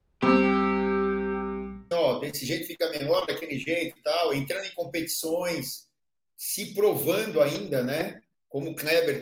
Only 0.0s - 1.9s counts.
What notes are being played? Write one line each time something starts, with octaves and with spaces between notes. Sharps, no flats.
A#1 C3 G3 G4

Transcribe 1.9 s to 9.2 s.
ó, desse jeito fica menor, daquele jeito e tal, entrando em competições, se provando ainda, né? Como o Kleber